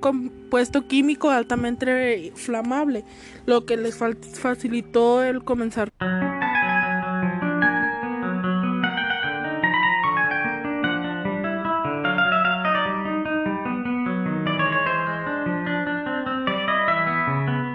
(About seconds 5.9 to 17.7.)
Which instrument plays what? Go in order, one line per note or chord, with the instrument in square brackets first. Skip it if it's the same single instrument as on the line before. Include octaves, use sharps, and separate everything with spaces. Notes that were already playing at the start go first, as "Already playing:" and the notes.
[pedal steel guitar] F#3
C#4
B3 A5
G#5
F#3
G#5
F#3
F#3
F3
D4
A#3 G#5
A#3
B3
F#3
F#3
B3
A#3 F#5
G5
A#3
F#5
D3 G5
D#4
F3 A#5
B5
F3 A#5
D3 C#6
G#5
D3
G5
A#3
D4
F3 F#5
D4
G3
E4
E4
D3
F#3 F5
F5
F#3
E5
F#3 F5
D#4 D#5
D5
G3
D#4
D#4
G3
B3
B3
F#3
D#3
E3 D5
C#5
G#3
C#5
E3 C5
G#3
D4
F3
D4
D4
C4
C4
G3 D5
E4 D#5
E3 E5
B3
C#3
B3